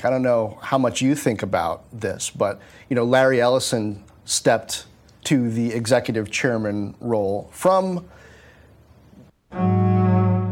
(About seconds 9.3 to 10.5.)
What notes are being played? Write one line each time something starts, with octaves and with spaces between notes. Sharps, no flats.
G#2 F#3